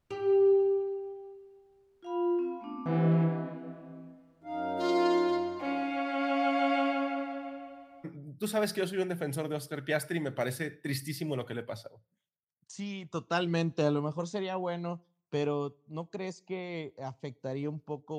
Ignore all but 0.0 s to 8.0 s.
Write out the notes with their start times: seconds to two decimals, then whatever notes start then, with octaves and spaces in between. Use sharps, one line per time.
0.11 G4
2.03 F4 F5 B5
2.39 C4
2.61 A3 B3 D4
2.86 E3 G4 C5 F#5
3.00 C4 D#5
4.43 F#2 D#4 F5
4.78 F4
5.61 C#4 F5